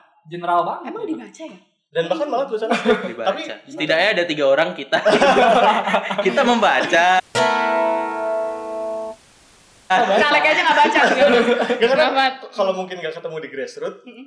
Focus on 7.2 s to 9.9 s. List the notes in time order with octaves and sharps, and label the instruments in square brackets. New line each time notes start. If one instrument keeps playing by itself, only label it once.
[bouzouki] A3 B3 E4 A#4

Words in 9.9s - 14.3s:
Caleg aja nggak baca gitu. Karena kalau mungkin nggak ketemu di grassroots Mm-mm.